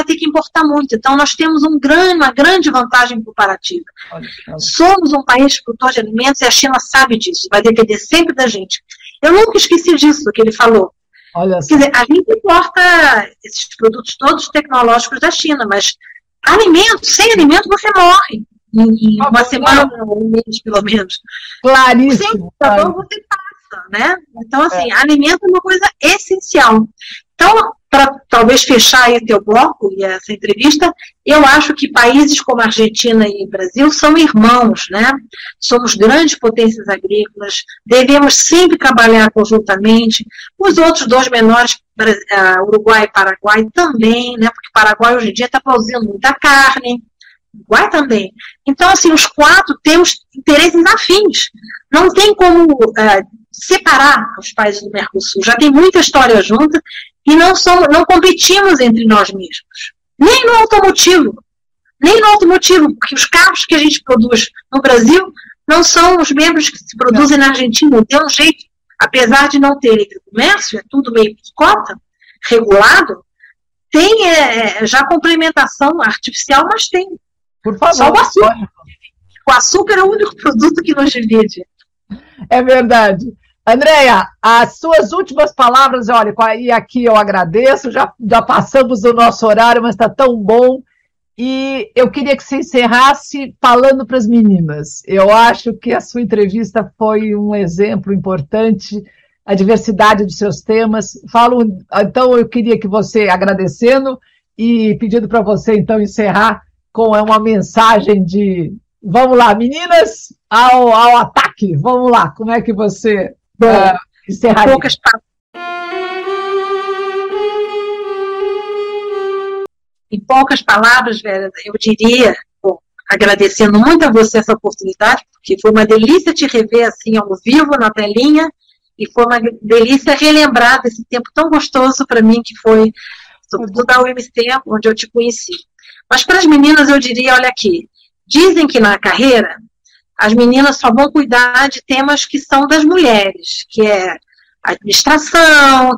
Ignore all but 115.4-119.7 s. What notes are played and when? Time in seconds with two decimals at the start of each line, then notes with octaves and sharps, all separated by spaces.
115.56 F4
115.91 F#4
116.26 G4
117.33 G#4
117.68 G#4
118.05 G4
118.40 G#4
118.76 G#4
119.11 G4